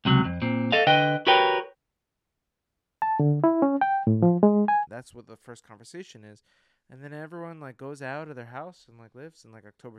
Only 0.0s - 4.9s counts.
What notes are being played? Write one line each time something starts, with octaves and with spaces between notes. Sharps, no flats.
C#2 C3 F#3
F2
A#2 C4
A4 D#5 F5
D3 B4 D#5 G5
F#4 G4 A#4 B4 C#5 G5
A5
D3
E4
C#4
G5
A2
F3
G#3
G#5